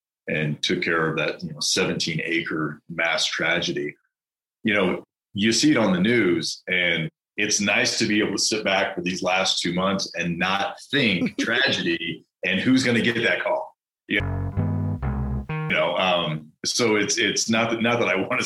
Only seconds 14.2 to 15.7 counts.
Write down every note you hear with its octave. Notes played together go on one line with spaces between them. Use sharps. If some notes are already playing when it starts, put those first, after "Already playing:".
Already playing: F#1 F#2 C#3 F#3
G2 D#3 G#3 B3
C2 B2 G#3
D#3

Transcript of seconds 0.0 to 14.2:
and took care of that you know 17 acre mass tragedy. You know, you see it on the news, and it's nice to be able to sit back for these last two months and not think tragedy and who's going to get that call you